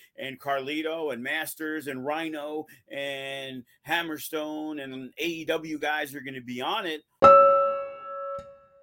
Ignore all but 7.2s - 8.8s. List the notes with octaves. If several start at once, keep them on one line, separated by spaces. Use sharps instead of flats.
C#5 E6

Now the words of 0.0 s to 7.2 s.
And Carlito and Masters and Rhino and Hammerstone and AEW guys are going to be on it.